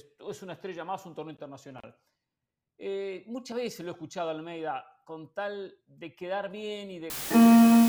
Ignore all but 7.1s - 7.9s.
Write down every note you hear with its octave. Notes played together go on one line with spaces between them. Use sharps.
A#3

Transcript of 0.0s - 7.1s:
Es una estrella más, un torneo internacional. Eh, muchas veces lo he escuchado a Almeida con tal de quedar bien y de